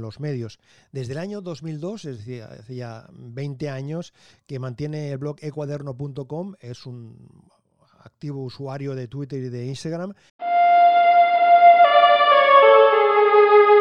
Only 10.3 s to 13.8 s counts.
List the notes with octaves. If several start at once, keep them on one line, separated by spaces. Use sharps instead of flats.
F5
F5
D5
C#5
A4
G#4